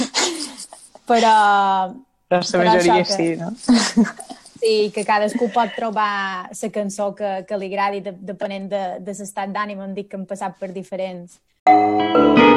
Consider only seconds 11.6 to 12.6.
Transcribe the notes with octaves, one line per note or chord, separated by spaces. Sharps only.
G#2 F#5
E4
D2 B4
B3 D4 G#4 A#4 D#7